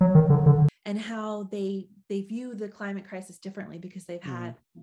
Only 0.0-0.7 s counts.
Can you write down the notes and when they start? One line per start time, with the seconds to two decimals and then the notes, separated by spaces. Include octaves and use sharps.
0.01 F#3
0.15 D#3
0.30 D3
0.46 D3